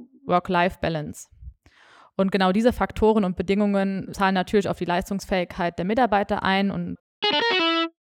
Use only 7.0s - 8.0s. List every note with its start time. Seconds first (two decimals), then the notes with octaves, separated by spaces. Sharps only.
7.24 G#4
7.33 D4
7.42 A#4
7.50 F#4
7.59 E4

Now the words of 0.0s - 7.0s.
Work-Life-Balance. Und genau diese Faktoren und Bedingungen zahlen natürlich auf die Leistungsfähigkeit der Mitarbeiter ein und